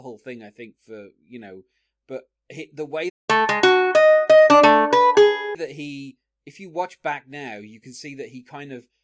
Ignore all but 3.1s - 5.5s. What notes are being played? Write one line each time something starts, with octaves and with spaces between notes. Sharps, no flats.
A3
G#3
F#4
D#5
D#5
D4
A3
B4
G#4